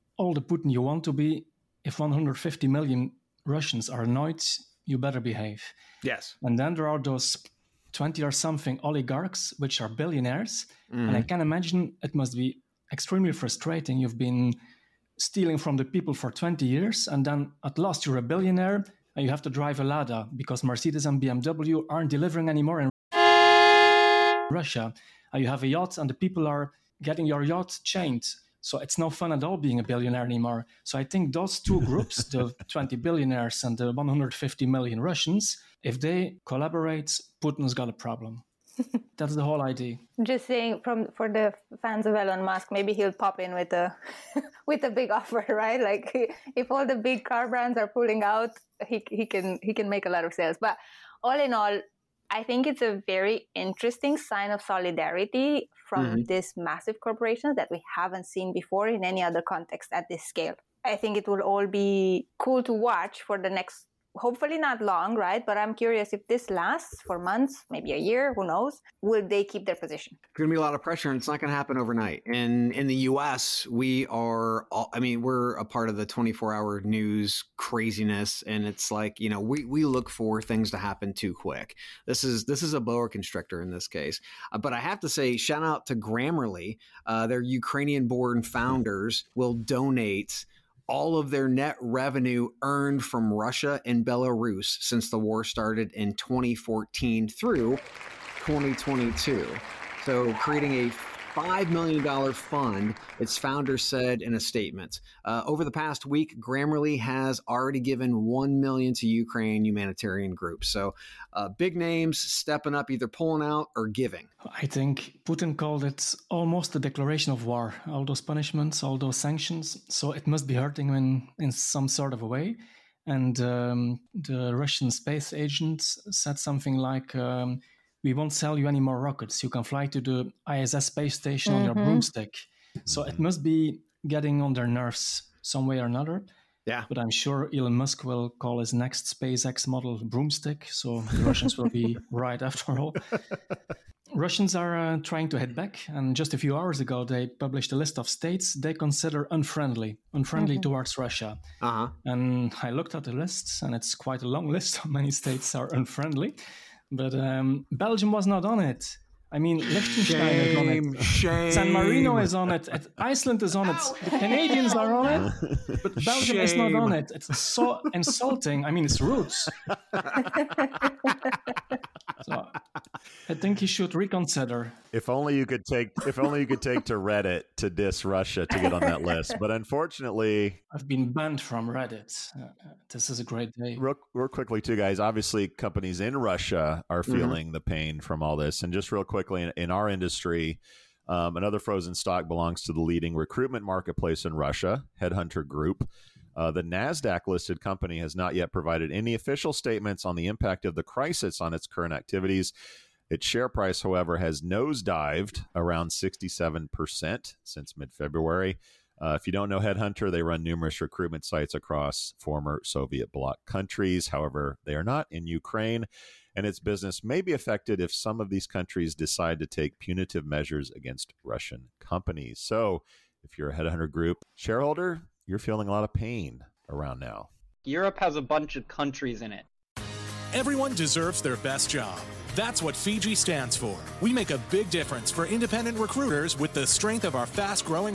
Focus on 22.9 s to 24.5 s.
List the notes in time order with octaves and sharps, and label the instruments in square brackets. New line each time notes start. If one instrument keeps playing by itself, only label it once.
[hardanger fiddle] F4 G#4